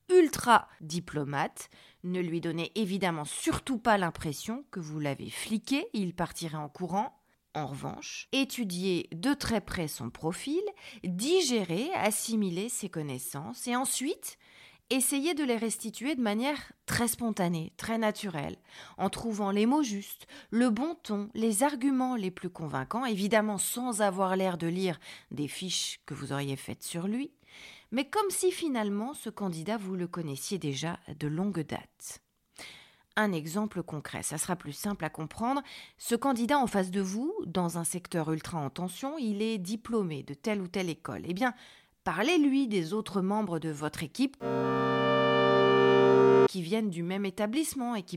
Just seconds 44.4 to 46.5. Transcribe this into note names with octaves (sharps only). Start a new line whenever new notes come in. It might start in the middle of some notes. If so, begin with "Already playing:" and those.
Already playing: C3 G3 A#3
D5
D5